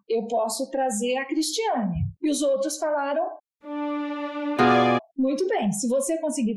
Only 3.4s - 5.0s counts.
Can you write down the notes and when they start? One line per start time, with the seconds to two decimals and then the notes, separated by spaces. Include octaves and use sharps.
3.65 D4
4.59 B2 F4 G#4 D5 G#5